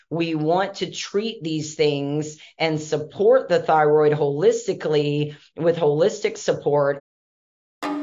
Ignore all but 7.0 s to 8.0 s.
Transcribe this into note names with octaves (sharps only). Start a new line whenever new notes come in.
F3 G3 D4 D#4 G#5